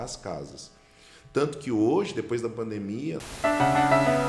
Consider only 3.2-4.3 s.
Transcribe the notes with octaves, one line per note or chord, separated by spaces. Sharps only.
D4 E5
C#3 F#5
D4 F#5
C#3 E5
B3 E5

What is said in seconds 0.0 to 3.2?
as casas. Tanto que hoje, depois da pandemia,